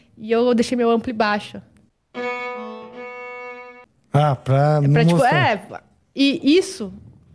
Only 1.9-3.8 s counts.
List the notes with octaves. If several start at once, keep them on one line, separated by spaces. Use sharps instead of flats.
B3
A3
B3